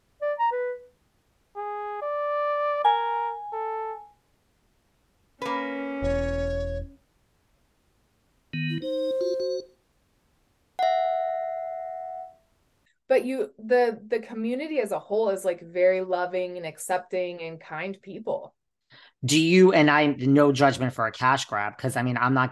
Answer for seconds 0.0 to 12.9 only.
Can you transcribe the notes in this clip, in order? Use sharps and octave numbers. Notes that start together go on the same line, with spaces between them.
D5
A#5
B4
G#4
D5
A#4 G#5
A4
A#3 C#4 B4
E1 C#5
D#3 B3
E4
D#4 C5
F4 F#4
F#4
E5 F#5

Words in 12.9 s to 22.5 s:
but you, the, the community as a whole is like very loving and accepting and kind people do you and i no judgment for a cash grab because i mean i'm not